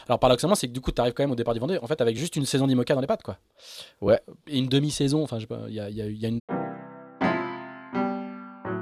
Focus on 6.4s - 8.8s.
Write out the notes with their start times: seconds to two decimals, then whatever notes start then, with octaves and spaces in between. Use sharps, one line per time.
6.49 C3 E3 G3 A#3
7.21 C3 F3 G#3 E4
7.93 B2 G3
8.65 A2 F#3